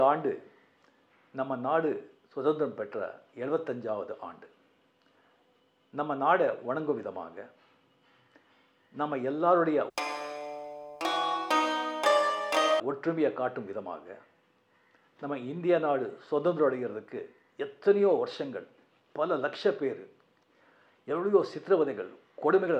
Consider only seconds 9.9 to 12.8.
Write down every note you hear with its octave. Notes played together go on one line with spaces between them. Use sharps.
D3
E3 F#4
B3 D#4
G#3 D5
D#3 D#4 D#5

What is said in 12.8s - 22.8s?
ஒற்றுமையை காட்டும் விதமாக நம்ம இந்திய நாடு சுதந்திரம் அடைகிறதுக்கு எத்தனையோ வருஷங்கள் பல லட்ச பேர் எவ்வளையோ சித்திரவதைகள் கொடுமைகள்